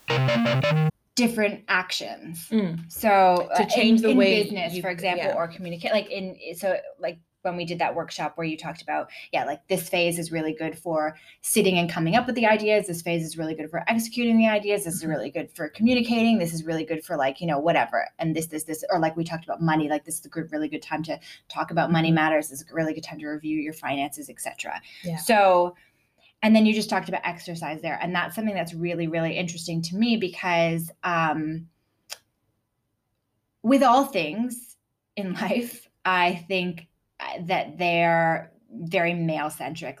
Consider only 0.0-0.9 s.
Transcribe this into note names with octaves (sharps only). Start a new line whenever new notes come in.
C3 A#4
A#3 D5
C3 D5
D#3 D5